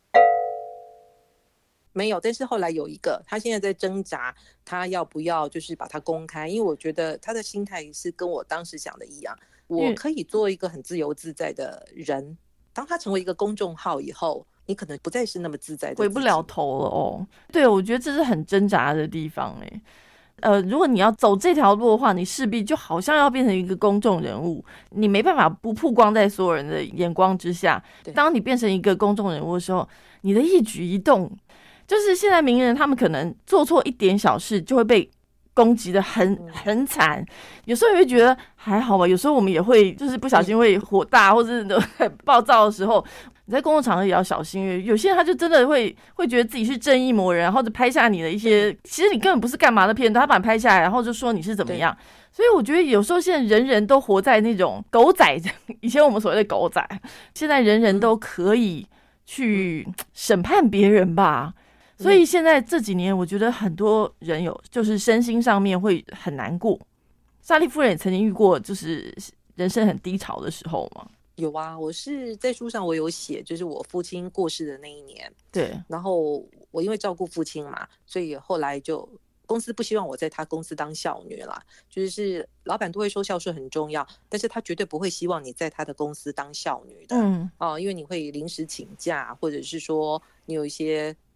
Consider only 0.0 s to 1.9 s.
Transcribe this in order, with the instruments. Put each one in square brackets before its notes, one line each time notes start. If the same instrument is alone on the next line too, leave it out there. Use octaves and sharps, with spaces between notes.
[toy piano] A4 B4 D5 F5 F#5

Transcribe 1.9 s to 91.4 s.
没有，但是后来有一个，他现在在挣扎，他要不要就是把它公开？因为我觉得他的心态是跟我当时想的一样，我可以做一个很自由自在的人。当他成为一个公众号以后，你可能不再是那么自在，回不了头了哦。对，我觉得这是很挣扎的地方哎。呃，如果你要走这条路的话，你势必就好像要变成一个公众人物，你没办法不曝光在所有人的眼光之下。当你变成一个公众人物的时候，你的一举一动，就是现在名人他们可能做错一点小事就会被攻击的很很惨。有时候也会觉得还好吧，有时候我们也会就是不小心会火大或者很暴躁的时候。你在公共场合也要小心，因为有些人他就真的会会觉得自己是正义魔人，然后就拍下你的一些，其实你根本不是干嘛的片段，他把你拍下来，然后就说你是怎么样。所以我觉得有时候现在人人都活在那种狗仔，以前我们所谓的狗仔，现在人人都可以去审判别人吧。所以现在这几年，我觉得很多人有就是身心上面会很难过。莎莉夫人也曾经遇过，就是人生很低潮的时候嘛。有啊，我是在书上我有写，就是我父亲过世的那一年。对，然后我因为照顾父亲嘛，所以后来就公司不希望我在他公司当孝女啦。就是老板都会说孝顺很重要，但是他绝对不会希望你在他的公司当孝女的。嗯，哦，因为你会临时请假，或者是说你有一些